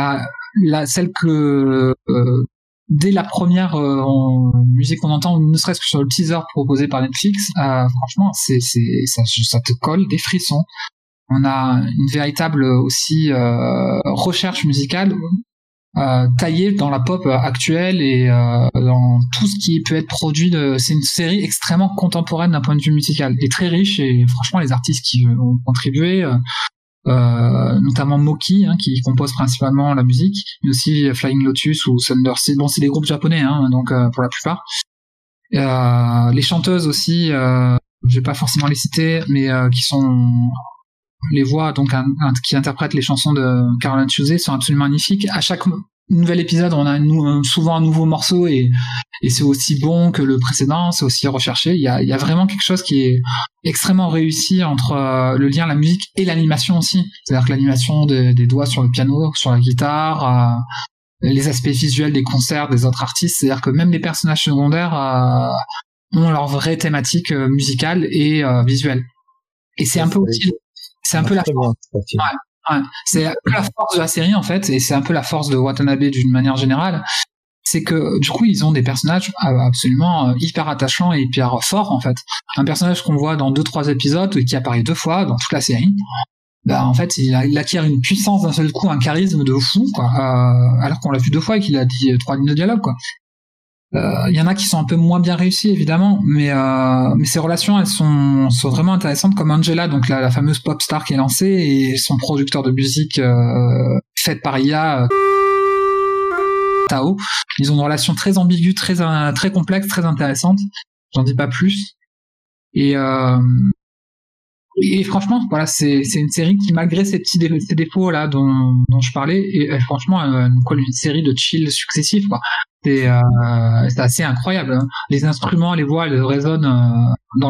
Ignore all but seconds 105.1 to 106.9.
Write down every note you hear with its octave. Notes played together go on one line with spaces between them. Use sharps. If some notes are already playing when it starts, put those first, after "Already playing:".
Already playing: G4
F4
G4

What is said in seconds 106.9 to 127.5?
Tao. Ils ont une relation très ambiguë, très très complexe, très intéressante. J'en dis pas plus. Et euh, et franchement, voilà, c'est une série qui, malgré ces petits ces défauts là dont, dont je parlais, et, et franchement, euh, nous colle une série de chill successifs. C'est euh, assez incroyable. hein. Les instruments, les voix, elles résonnent euh, dans